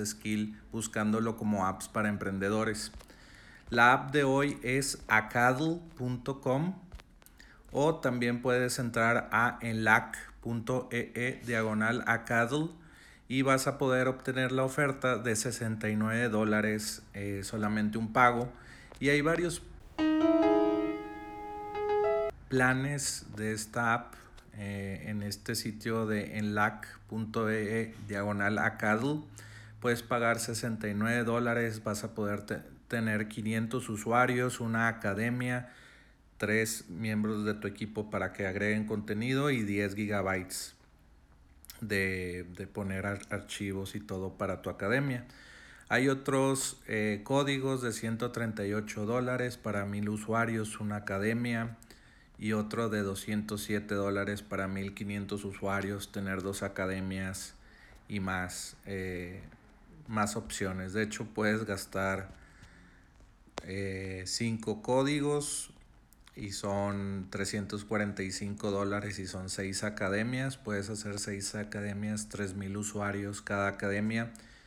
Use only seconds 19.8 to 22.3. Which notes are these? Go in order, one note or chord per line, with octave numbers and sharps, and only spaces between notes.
D#4
E4
G#4
G#4
G#4
E5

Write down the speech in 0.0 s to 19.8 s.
Skill buscándolo como Apps para Emprendedores. La app de hoy es acadl.com o también puedes entrar a enlac.ee e diagonal acadl y vas a poder obtener la oferta de 69 dólares eh, solamente un pago y hay varios